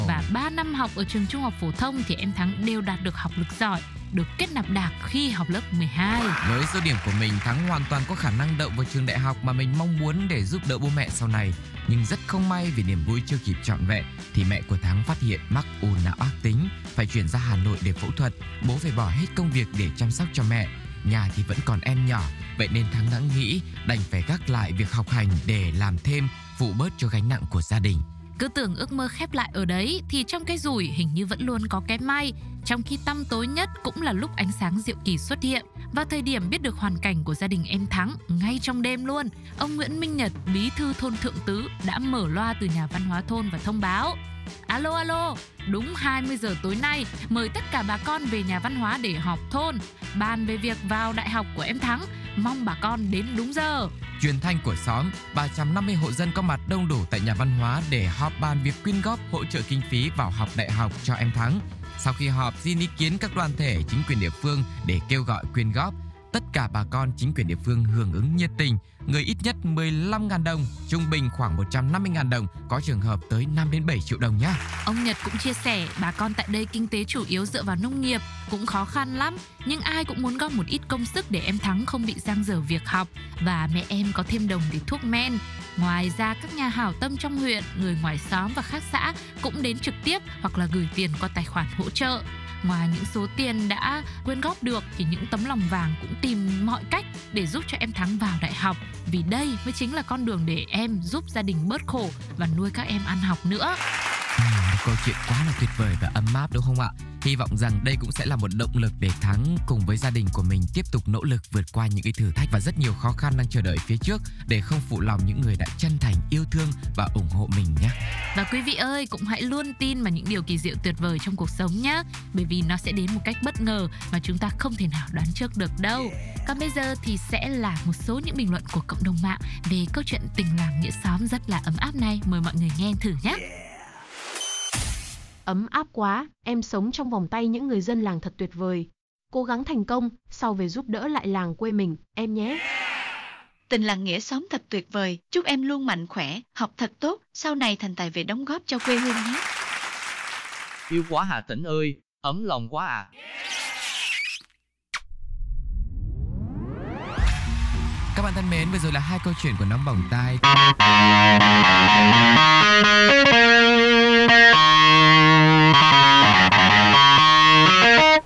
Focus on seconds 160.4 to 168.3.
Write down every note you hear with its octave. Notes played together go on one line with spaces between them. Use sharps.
C#3
C#3
G#2
G#2
F#2
G#2
A#2
D#3
G#3
G#3
C#4
C#4
A#3
A#3
D#3
C#3
D#3
C#3
G#2
F#2
G#2
F#2
G#2
C#3
D#3
F#3
A#3
D#4